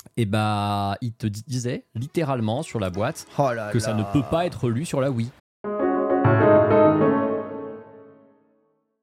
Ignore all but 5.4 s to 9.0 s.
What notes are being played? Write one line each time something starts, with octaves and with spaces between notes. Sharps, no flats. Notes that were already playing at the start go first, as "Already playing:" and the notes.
G#3
C#4 F#4
G#3
C#4 F#4
A2
G#3 D#4 A4
A2
G#3 D#4 A4
D#3
A3 C#4